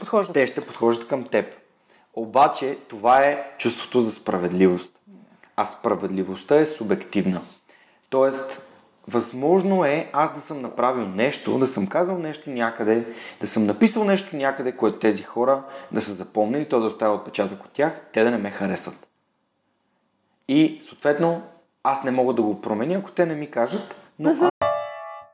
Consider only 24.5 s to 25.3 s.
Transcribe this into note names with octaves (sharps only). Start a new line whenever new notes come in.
D5 E5 F5 G#5 C#6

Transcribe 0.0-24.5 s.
подхождат. Те ще подхождат към теб. Обаче това е чувството за справедливост. А справедливостта е субективна. Тоест, възможно е аз да съм направил нещо, да съм казал нещо някъде, да съм написал нещо някъде, което тези хора да са запомнили, то да оставя отпечатък от тях, те да не ме харесват. И съответно аз не мога да го променя, ако те не ми кажат, но uh-huh,